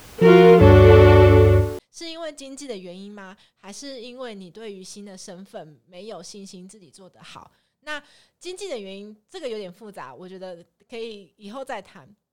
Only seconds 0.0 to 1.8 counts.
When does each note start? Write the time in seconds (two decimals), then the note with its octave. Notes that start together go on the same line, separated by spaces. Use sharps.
0.21 F3 F4 F#4 A#4
0.61 D2 G2 D4 F#4 A4 C#5